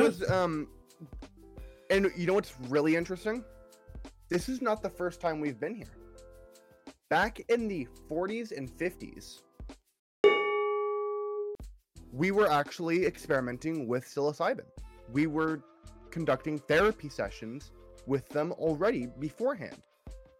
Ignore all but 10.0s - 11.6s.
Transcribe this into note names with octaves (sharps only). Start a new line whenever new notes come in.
G#4